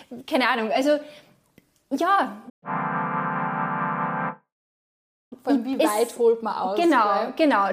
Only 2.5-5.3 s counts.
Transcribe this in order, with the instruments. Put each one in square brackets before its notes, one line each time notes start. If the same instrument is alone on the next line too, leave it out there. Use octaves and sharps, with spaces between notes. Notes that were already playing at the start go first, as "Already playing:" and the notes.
[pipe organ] D3 E3 F3 G3 A#3 C4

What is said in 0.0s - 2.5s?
keine Ahnung, also ja.